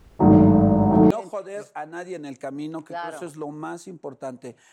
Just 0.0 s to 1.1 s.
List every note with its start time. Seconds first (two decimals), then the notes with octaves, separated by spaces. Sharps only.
0.19 G#1 G2 D#3 F#3 A3
0.91 D#3 F#3 A3